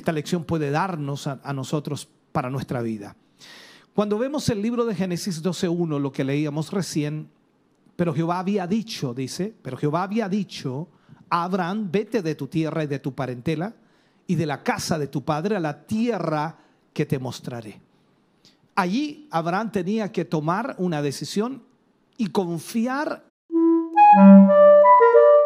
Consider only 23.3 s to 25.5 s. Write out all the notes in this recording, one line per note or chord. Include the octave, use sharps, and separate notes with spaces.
E4
G#5
G3
D5
B5
A#4
D5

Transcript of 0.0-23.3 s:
esta lección puede darnos a, nosotros para nuestra vida. Cuando vemos el libro de Génesis 12.1, lo que leíamos recién, pero Jehová había dicho, dice, pero Jehová había dicho a Abraham, vete de tu tierra y de tu parentela y de la casa de tu padre a la tierra que te mostraré. Allí Abraham tenía que tomar una decisión y confiar